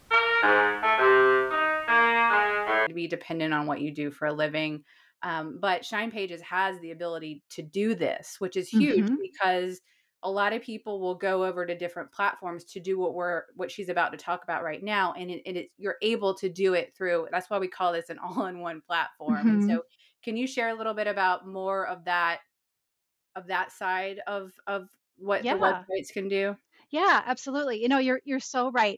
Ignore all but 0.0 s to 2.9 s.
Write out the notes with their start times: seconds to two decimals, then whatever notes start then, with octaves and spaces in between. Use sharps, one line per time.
0.11 A#4
0.41 G#2
0.82 A3
0.98 C3
1.51 D#4
1.88 A#3
2.30 G#3
2.66 A2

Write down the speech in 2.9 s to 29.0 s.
to be dependent on what you do for a living um, but shine pages has the ability to do this which is huge mm-hmm. because a lot of people will go over to different platforms to do what we're what she's about to talk about right now and, it, you're able to do it through that's why we call this an all-in-one platform mm-hmm. and so can you share a little bit about more of that of that side of of what yeah. the websites can do? Yeah, absolutely. You know, you're you're so right.